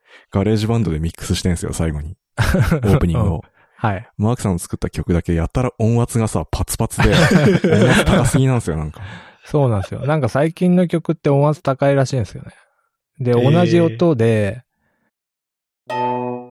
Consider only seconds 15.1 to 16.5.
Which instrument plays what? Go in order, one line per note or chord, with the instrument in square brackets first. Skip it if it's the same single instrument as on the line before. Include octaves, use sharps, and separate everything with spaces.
[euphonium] B2 [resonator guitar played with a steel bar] D#5 A5